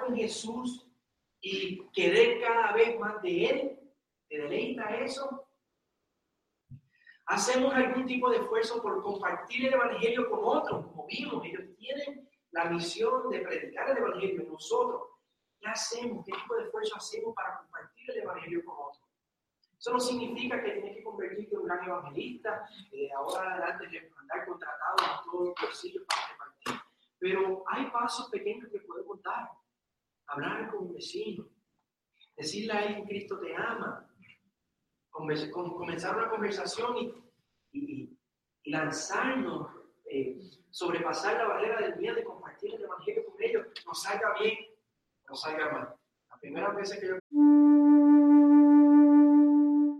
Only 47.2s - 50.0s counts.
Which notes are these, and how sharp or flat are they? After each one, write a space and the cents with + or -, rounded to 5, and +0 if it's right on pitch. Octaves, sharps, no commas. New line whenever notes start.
D4 -10